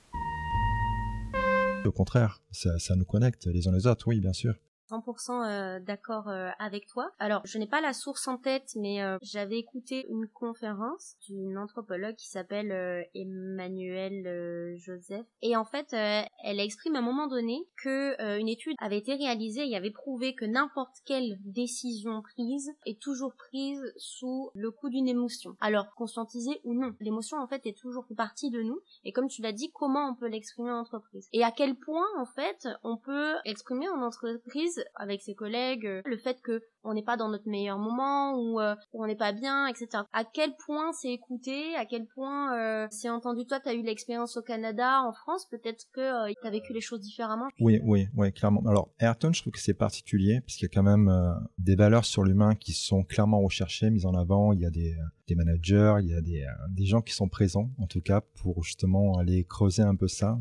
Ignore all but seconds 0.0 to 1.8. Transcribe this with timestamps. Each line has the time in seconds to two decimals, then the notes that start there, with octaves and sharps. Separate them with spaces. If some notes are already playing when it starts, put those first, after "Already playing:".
0.14 D#2 A#5
0.50 G1 A2
1.34 G3 C#4 C5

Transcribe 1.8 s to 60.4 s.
Au contraire, ça, nous connecte les uns les autres, oui, bien sûr. 100% euh, d'accord euh, avec toi. Alors, je n'ai pas la source en tête, mais euh, j'avais écouté une conférence d'une anthropologue qui s'appelle Emmanuel Joseph. Et en fait, elle exprime à un moment donné que une étude avait été réalisée et avait prouvé que n'importe quelle décision prise est toujours prise sous le coup d'une émotion. Alors, conscientisée ou non, l'émotion en fait est toujours partie de nous. Et comme tu l'as dit, comment on peut l'exprimer en entreprise? Et à quel point en fait on peut exprimer en entreprise avec ses collègues, euh, le fait que on n'est pas dans notre meilleur moment ou euh, on n'est pas bien, etc. À quel point c'est écouté, à quel point euh, c'est entendu? Toi, tu as eu l'expérience au Canada, en France, peut-être que euh, tu as vécu les choses différemment? Oui, oui, oui, clairement. Alors, Ayrton, je trouve que c'est particulier parce qu'il y a quand même des valeurs sur l'humain qui sont clairement recherchées, mises en avant. Il y a des, des managers, il y a des, des gens qui sont présents, en tout cas, pour justement aller creuser un peu ça.